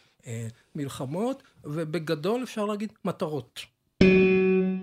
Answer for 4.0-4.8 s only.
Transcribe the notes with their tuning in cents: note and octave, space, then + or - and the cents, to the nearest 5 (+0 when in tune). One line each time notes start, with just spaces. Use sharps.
F#3 +25